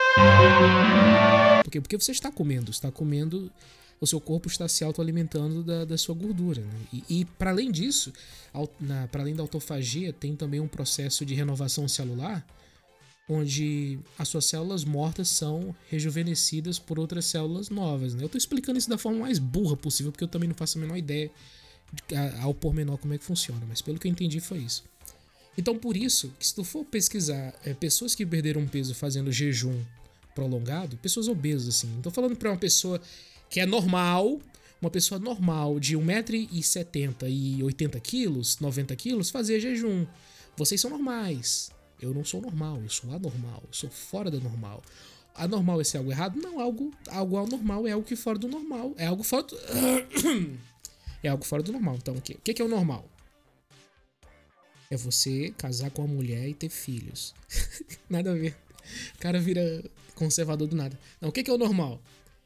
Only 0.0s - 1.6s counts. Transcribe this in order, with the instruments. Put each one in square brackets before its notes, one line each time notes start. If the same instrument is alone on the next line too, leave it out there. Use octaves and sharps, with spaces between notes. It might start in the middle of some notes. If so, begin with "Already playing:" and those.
Already playing: [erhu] C5
[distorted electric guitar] G2
F#3
F#3
[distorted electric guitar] A2 [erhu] D5
[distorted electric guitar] G2
A2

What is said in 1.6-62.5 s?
Por quê? Porque você está comendo, está comendo, o seu corpo está se autoalimentando da, da sua gordura. Né? E, e para além disso, para além da autofagia, tem também um processo de renovação celular onde as suas células mortas são rejuvenescidas por outras células novas. Né? Eu estou explicando isso da forma mais burra possível, porque eu também não faço a menor ideia de, ao pormenor como é que funciona, mas pelo que eu entendi foi isso. Então, por isso, que se tu for pesquisar é, pessoas que perderam peso fazendo jejum prolongado, pessoas obesas, assim, tô falando para uma pessoa que é normal, uma pessoa normal de 1,70m e 80kg, 90kg, fazer jejum. Vocês são normais. Eu não sou normal, eu sou anormal, eu sou fora do normal. Anormal é ser algo errado? Não, algo, algo anormal é algo que fora do normal. É algo fora do... é algo fora do normal. Então, o que, o que é o normal? É você casar com uma mulher e ter filhos. nada a ver. O cara vira conservador do nada. Não, o que é o normal?